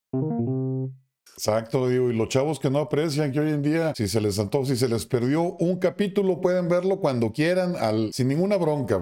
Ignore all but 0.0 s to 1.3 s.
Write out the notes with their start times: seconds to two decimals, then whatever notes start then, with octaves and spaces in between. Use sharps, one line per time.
0.13 C3
0.22 D#3
0.30 A#3
0.39 A#2
0.47 C3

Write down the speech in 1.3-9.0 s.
Exacto, digo, y los chavos que no aprecian que hoy en día, si se les antojó, si se les perdió un capítulo, pueden verlo cuando quieran, al, sin ninguna bronca,